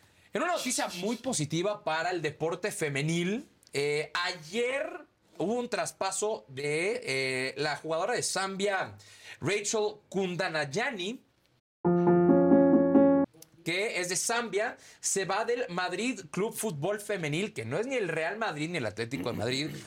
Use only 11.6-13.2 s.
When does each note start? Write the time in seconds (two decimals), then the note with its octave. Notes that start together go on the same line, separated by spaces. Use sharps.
11.85 F3
12.07 F3
12.29 C#4
12.51 C#4
12.73 C#4
12.95 C#4